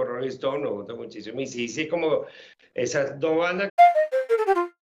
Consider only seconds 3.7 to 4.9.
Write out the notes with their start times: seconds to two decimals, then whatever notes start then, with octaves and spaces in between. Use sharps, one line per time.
3.78 F5
3.95 D#5
4.12 C5
4.29 A#4
4.38 A4
4.47 G4
4.55 F4